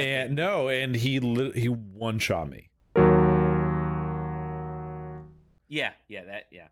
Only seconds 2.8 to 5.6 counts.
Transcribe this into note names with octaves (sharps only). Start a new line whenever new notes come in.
D#2 F#3 A#4